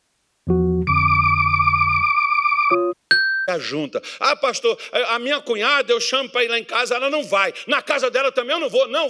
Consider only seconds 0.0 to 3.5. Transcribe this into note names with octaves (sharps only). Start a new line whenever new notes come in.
E2 F3 F#4
F2 D3 D6
F4 C#5 D#6
G6